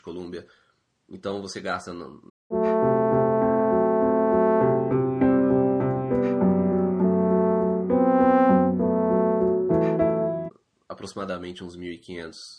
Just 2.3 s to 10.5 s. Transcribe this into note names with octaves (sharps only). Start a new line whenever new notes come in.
F#3 A3
C3
C3
C4
F#3
C4
F#3
C3
C3
G3 C4
C3
C3
G3 B3
F#2
F#3
F#2 A3
F#3
F#3
B3 C4
B3
F#2
A3 B3
F#3
F#3
E3 A3
A3 E4